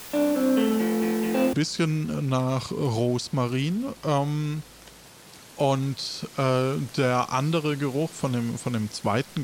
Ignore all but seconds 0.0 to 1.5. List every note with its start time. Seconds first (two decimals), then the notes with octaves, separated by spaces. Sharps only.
0.13 C2 D4
0.35 C2 C4
0.57 C2 A3
0.80 F3
1.02 F3
1.23 F3
1.34 C4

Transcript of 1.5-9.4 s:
bisschen nach Rosmarin. Ähm, und äh, der andere Geruch von dem, von dem zweiten